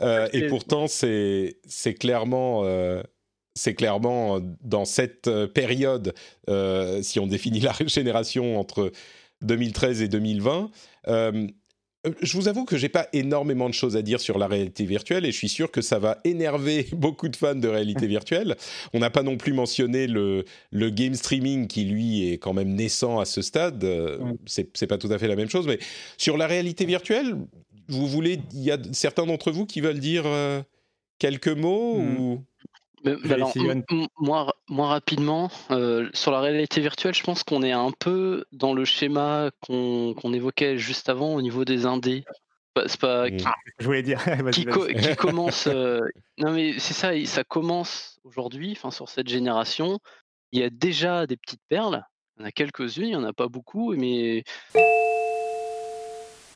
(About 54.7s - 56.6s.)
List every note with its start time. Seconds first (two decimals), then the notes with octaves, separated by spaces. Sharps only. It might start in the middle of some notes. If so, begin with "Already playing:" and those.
54.75 A4 F5 E7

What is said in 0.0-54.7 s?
et pourtant c'est, clairement c'est clairement dans cette euh, période, euh, si on définit la génération entre 2013 et 2020. Euh, je vous avoue que j'ai pas énormément de choses à dire sur la réalité virtuelle et je suis sûr que ça va énerver beaucoup de fans de réalité virtuelle. On n'a pas non plus mentionné le, le game streaming qui lui est quand même naissant à ce stade. C'est pas tout à fait la même chose, mais sur la réalité virtuelle, vous voulez, il y a certains d'entre vous qui veulent dire quelques mots hmm. ou moi, moi, rapidement, euh, sur la réalité virtuelle, je pense qu'on est un peu dans le schéma qu'on évoquait juste avant au niveau des indés. C'est pas. Mmh. je voulais dire. qui, qui, commence. Euh, non, mais c'est ça, ça commence aujourd'hui, enfin, sur cette génération. Il y a déjà des petites perles. Il y en a quelques-unes, il n'y en a pas beaucoup, mais,